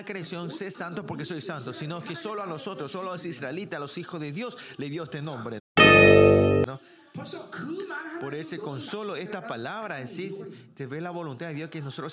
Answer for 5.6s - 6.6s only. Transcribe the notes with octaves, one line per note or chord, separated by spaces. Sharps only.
G1 A4 D#5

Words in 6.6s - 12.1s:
¿no? Por ese consolo, esta palabra en sí te ve la voluntad de Dios que nosotros